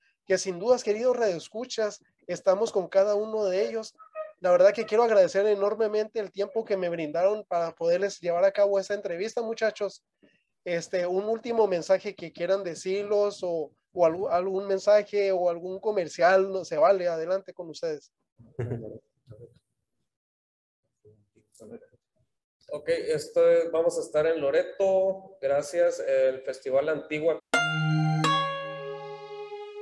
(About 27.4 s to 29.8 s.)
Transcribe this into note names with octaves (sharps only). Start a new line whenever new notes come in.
D#3 F5 G5 C7
C#5
G#4